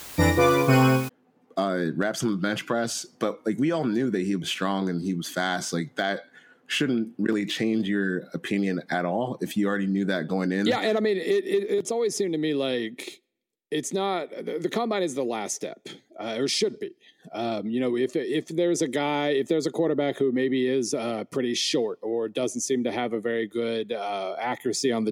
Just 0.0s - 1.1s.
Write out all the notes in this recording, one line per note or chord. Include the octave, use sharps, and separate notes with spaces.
F2 E3 D4 A#6 D7
C#3 F4 B4 D6
C3 A3 C4 C#6 F#6 D#7